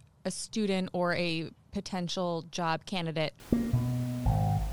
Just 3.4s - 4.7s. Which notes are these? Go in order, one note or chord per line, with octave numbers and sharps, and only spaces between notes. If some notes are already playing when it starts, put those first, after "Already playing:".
A#3
B2
G#1